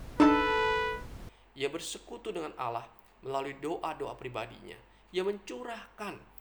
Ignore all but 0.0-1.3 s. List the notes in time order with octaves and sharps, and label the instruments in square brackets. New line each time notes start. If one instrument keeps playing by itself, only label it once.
[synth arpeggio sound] D4 D#4 [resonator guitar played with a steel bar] A4 A5 [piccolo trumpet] B4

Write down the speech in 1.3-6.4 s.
Ia bersekutu dengan Allah melalui doa-doa pribadinya. Ia mencurahkan